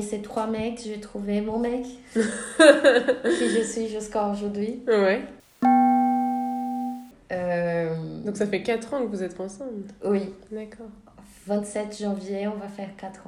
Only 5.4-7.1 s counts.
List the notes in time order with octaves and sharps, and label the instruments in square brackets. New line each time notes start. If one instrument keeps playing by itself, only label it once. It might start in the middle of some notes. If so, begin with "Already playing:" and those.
[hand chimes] B3 G5